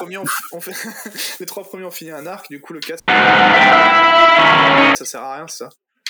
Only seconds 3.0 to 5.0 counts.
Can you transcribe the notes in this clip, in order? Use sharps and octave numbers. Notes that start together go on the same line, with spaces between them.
G#2 B3
E5 G5
E4 E5
D#3 C#4
C#5 D#5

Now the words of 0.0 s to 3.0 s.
premiers ont, ont fait... les trois premiers ont fini un arc, du coup, le 4,